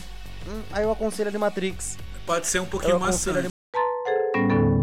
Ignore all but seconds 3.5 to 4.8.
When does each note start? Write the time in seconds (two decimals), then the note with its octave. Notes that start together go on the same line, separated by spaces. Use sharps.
3.74 B4 A5 A#5 C6 A6
4.05 G#4 A4 C5 F#5
4.34 A2 G3 B3 C#4 A#6
4.50 D#2 A2 D3 B3 A4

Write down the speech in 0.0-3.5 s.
hum, aí eu aconselho a Matrix. Pode ser um pouquinho aconselho maçante.